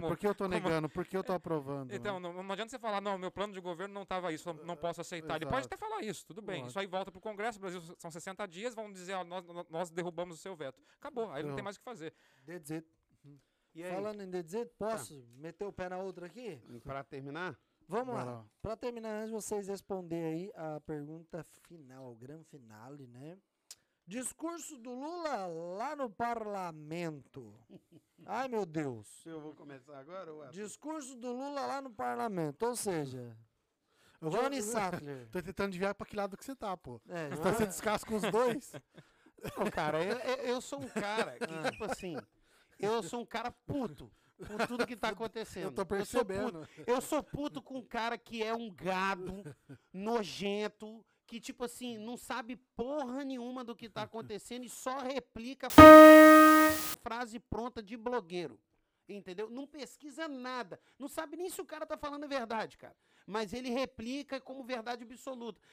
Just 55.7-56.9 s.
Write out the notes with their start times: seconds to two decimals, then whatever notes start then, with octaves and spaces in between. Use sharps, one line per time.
55.78 D#4